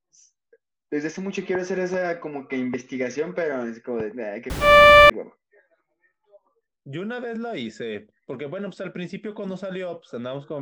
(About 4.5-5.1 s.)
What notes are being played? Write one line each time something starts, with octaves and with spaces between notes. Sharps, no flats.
D5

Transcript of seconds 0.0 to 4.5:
desde hace mucho quiero hacer esa como que investigación, pero es como de, ay, qué